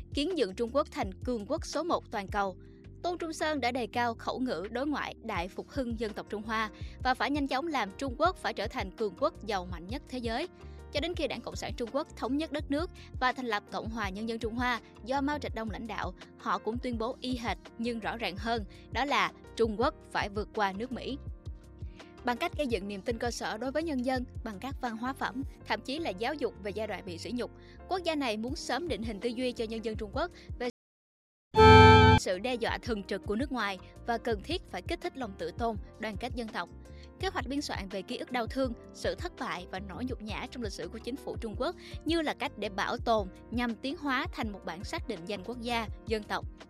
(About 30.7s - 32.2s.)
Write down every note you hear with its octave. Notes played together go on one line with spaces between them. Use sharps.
E2 G#2 A4 G5 A5